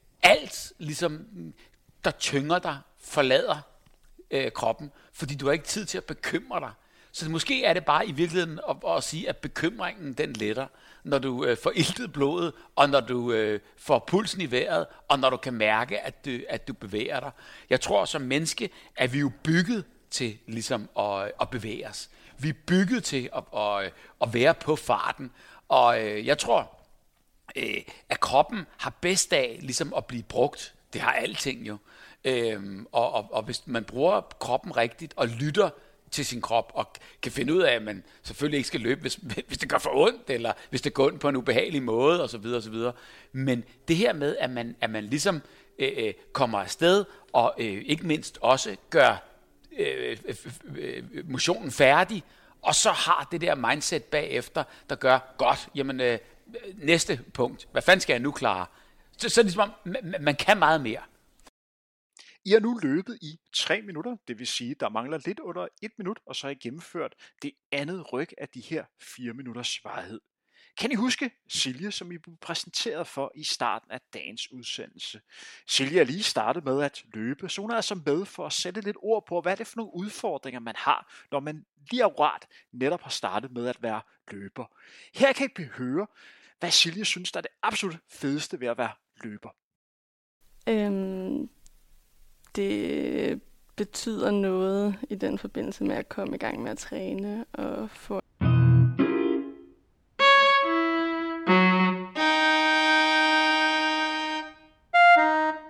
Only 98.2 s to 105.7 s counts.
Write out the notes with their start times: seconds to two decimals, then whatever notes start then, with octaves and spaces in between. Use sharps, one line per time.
98.41 F2 B2 E3 D#5
98.99 C#4 E4 F4 G4 G#4 A#4
100.20 C#5
100.64 E4
101.47 F#3
102.17 D#4 G5
104.94 F5
105.17 D#4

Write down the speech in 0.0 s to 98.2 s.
alt, ligesom, der tynger dig, forlader øh, kroppen, fordi du har ikke tid til at bekymre dig. Så måske er det bare i virkeligheden at, at sige, at bekymringen den letter når du øh, får iltet blodet, og når du øh, får pulsen i vejret, og når du kan mærke, at du, at du bevæger dig. Jeg tror, som menneske at vi jo bygget til ligesom at, øh, at bevæge os. Vi er bygget til at, at, øh, at være på farten. Og øh, jeg tror, øh, at kroppen har bedst af ligesom at blive brugt. Det har alting jo. Øhm, og, og, og hvis man bruger kroppen rigtigt og lytter til sin krop, og kan finde ud af, at man selvfølgelig ikke skal løbe, hvis, hvis det gør for ondt, eller hvis det går ondt på en ubehagelig måde, osv. osv. Men det her med, at man, at man ligesom øh, øh, kommer afsted, og øh, ikke mindst også gør øh, øh, øh, motionen færdig, og så har det der mindset bagefter, der gør, godt, jamen øh, næste punkt, hvad fanden skal jeg nu klare? Så, så ligesom, man, man kan meget mere. I har nu løbet i 3 minutter, det vil sige, der mangler lidt under 1 minut, og så har I gennemført det andet ryg af de her 4 minutters varighed. Kan I huske Silje, som I blev præsenteret for i starten af dagens udsendelse? Silje er lige startet med at løbe, så hun er altså med for at sætte lidt ord på, hvad er det for nogle udfordringer, man har, når man lige akkurat netop har startet med at være løber. Her kan I høre, hvad Silje synes, der er det absolut fedeste ved at være løber. Øhm, det betyder noget i den forbindelse med at komme i gang med at træne og få